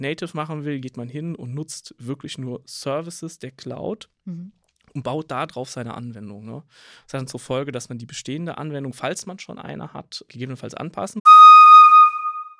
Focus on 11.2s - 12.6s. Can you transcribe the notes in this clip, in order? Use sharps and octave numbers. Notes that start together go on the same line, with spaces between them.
D#6